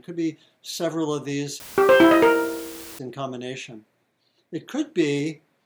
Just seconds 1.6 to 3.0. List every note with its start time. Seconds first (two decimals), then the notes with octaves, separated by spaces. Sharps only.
1.78 G4
1.89 C5
2.00 E4
2.11 D#5
2.22 A#4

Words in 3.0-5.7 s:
in combination. It could be